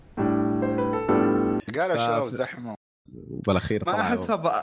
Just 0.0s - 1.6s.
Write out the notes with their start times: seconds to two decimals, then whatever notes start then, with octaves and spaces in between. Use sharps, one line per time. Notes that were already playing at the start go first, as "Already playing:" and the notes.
0.17 A2 G3 D4
0.62 C5
0.78 B4
0.93 A4
1.08 A2 G3 B3 D4 F4 A4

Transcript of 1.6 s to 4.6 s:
قالوا ف- شباب زحمه وبالأخير ما أحسها ض-